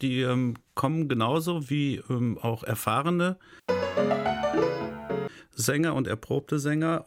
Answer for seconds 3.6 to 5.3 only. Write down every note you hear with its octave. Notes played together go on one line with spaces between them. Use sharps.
F#2 B4
C#5
C#3 G#3 B3 D5
E5
D2 F#5
D5
C#3 E3 A4
B4
D2
C#3 F#3 A3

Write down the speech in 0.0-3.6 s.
Die ähm, kommen genauso wie ähm, auch erfahrene